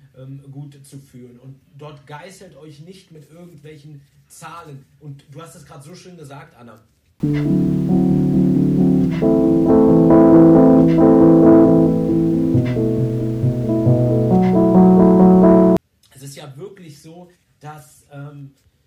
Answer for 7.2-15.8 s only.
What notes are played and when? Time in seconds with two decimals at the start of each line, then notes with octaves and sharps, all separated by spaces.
7.23 D3
7.45 F#3 C4 E4
7.67 D3
7.89 F#3 C4 E4
8.10 D3
8.33 F#3 C4 E4
8.55 D3
8.77 F#3 C4 E4
8.99 E3
9.22 A3 C4 E4
9.44 E3
9.66 A3 C4 E4
9.88 E3
10.10 A3 C4 E4
10.32 E3
10.55 A3 C4 E4
10.76 E3
10.98 A3 C4 E4
11.20 E3
11.42 A3 C4 E4
11.65 E3
11.86 A3 C4 E4
12.09 E3
12.31 A3 C4 E4
12.54 B2
12.76 A3 E4
12.98 B2
13.19 A3 E4
13.43 B2
13.63 A3
13.69 E4
13.86 B2
14.08 A3 E4
14.31 F#3
14.53 A3 E4
14.74 F#3
14.97 A3 E4
15.19 F#3
15.42 A3 E4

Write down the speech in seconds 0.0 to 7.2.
ähm, gut zu fühlen. Und dort geißelt euch nicht mit irgendwelchen Zahlen. Und du hast es gerade so schön gesagt, Anna.